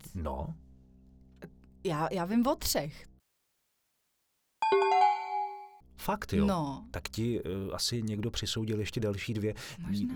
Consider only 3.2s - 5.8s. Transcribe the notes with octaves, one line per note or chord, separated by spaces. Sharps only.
A5
G4
A5
F#5
G#5